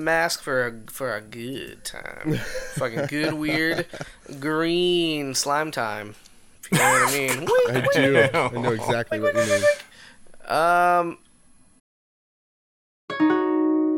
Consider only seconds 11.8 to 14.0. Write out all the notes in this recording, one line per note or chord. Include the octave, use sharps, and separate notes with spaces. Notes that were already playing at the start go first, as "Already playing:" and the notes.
C#5
D#4
F#4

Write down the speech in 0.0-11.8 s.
mask for a for a good time. Fucking good weird green slime time. If you know what I mean. I do. I know exactly what you mean. Um,